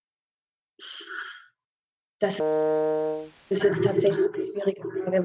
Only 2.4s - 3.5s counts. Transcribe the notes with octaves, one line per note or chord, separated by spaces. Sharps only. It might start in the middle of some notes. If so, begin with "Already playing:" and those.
Already playing: D#3